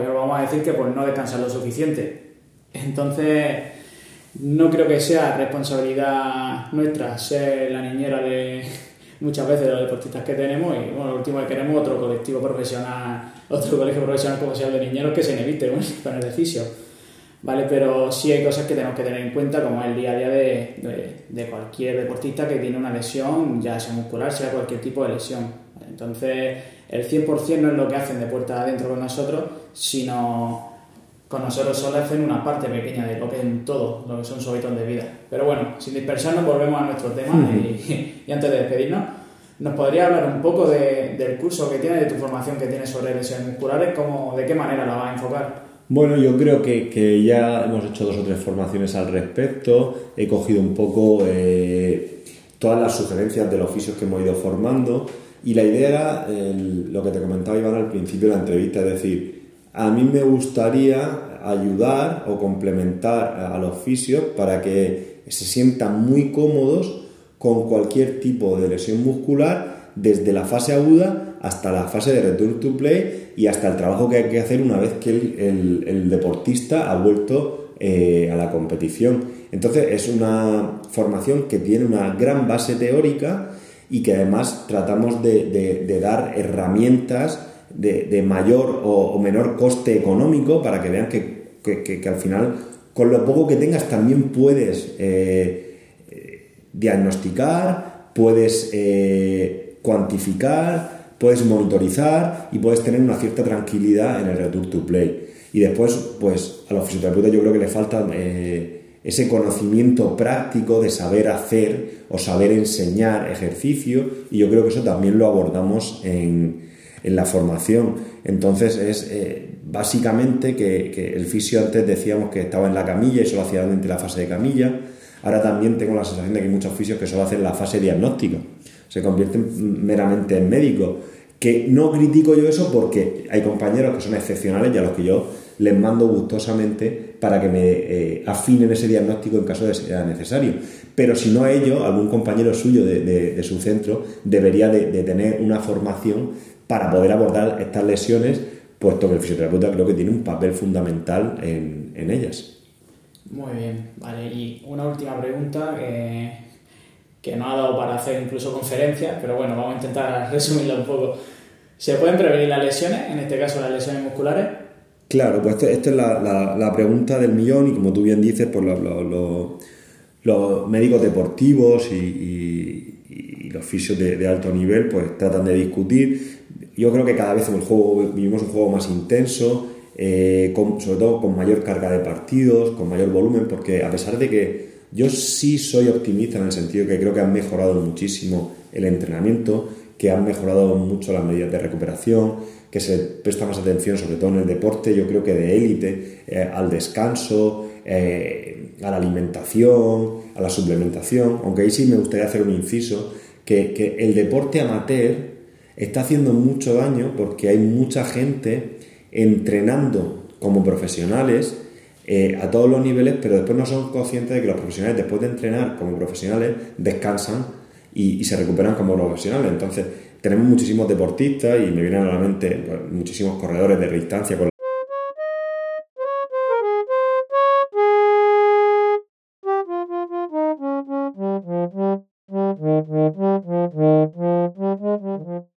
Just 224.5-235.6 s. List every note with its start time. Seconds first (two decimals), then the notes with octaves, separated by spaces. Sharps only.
224.62 C5
224.90 C#5
225.18 D#5
225.99 C5
226.03 C#5
226.32 C5
226.49 A#4
226.61 G#4
226.89 C5
227.32 C#5
227.75 G#4
229.46 G4
229.67 F4
229.88 F4
230.09 F4
230.32 D#4
230.59 C#4
230.87 C#4
231.17 G3
231.44 F3
231.73 G3
232.31 G3
232.59 D#3
232.87 D#3
233.16 G3
233.45 F3
233.73 D#3
234.15 F3
234.58 G3
234.79 G#3
235.00 G3
235.16 D#3
235.22 F3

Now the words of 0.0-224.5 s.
peor, vamos a decir que por no descansar lo suficiente. Entonces, no creo que sea responsabilidad nuestra ser la niñera de muchas veces de los deportistas que tenemos y bueno, lo último que queremos otro colectivo profesional, otro colegio profesional como sea de niñeros que se inevite con el fisio ¿vale? Pero sí hay cosas que tenemos que tener en cuenta, como el día a día de, de, cualquier deportista que tiene una lesión, ya sea muscular, sea cualquier tipo de lesión. Entonces, el 100% no es lo que hacen de puerta adentro con nosotros, sino con nosotros solo hacen una parte pequeña de lo que es todo, lo que son sus hábitos de vida. Pero bueno, sin dispersarnos, volvemos a nuestro tema y, y, antes de despedirnos, ¿nos podría hablar un poco de, del curso que tienes, de tu formación que tienes sobre lesiones musculares, cómo, de qué manera la vas a enfocar? Bueno, yo creo que, ya hemos hecho dos o tres formaciones al respecto. He cogido un poco eh, todas las sugerencias de los oficios que hemos ido formando. Y la idea era lo que te comentaba Iván al principio de la entrevista, es decir, a mí me gustaría ayudar o complementar a los fisios para que se sientan muy cómodos con cualquier tipo de lesión muscular desde la fase aguda hasta la fase de return to play y hasta el trabajo que hay que hacer una vez que el, deportista ha vuelto eh, a la competición. Entonces es una formación que tiene una gran base teórica y que además tratamos de, dar herramientas de, mayor o, menor coste económico para que vean que, al final con lo poco que tengas también puedes eh, eh, diagnosticar, puedes cuantificar, puedes monitorizar y puedes tener una cierta tranquilidad en el return to play. Y después, pues a los fisioterapeutas yo creo que le falta eh, ese conocimiento práctico de saber hacer o saber enseñar ejercicio y yo creo que eso también lo abordamos en, la formación. Entonces es eh, básicamente que, el fisio antes decíamos que estaba en la camilla y solo hacía la fase de camilla. Ahora también tengo la sensación de que hay muchos fisios que solo hacen la fase diagnóstica se convierten meramente en médicos. Que no critico yo eso porque hay compañeros que son excepcionales y a los que yo les mando gustosamente para que me eh, afinen ese diagnóstico en caso de sea necesario. Pero si no ellos, algún compañero suyo de, su centro debería de, tener una formación para poder abordar estas lesiones puesto que el fisioterapeuta creo que tiene un papel fundamental en, en ellas. Muy bien, vale. Y una última pregunta que, que no ha dado para hacer incluso conferencias, pero bueno, vamos a intentar resumirla un poco. ¿Se pueden prevenir las lesiones, en este caso las lesiones musculares? Claro, pues esta es la, la, pregunta del millón y como tú bien dices, pues los, médicos deportivos y, y, los fisios de, alto nivel pues tratan de discutir. Yo creo que cada vez el juego vivimos un juego más intenso, eh, sobre todo con mayor carga de partidos, con mayor volumen, porque a pesar de que yo sí soy optimista en el sentido que creo que han mejorado muchísimo el entrenamiento, que han mejorado mucho las medidas de recuperación, que se presta más atención, sobre todo en el deporte, yo creo que de élite, eh, al descanso, eh, a la alimentación, a la suplementación, aunque ahí sí me gustaría hacer un inciso, que, que el deporte amateur está haciendo mucho daño porque hay mucha gente entrenando como profesionales eh, a todos los niveles, pero después no son conscientes de que los profesionales, después de entrenar como profesionales, descansan y, se recuperan como profesionales. Entonces, tenemos muchísimos deportistas y me vienen a la mente pues, muchísimos corredores de distancia con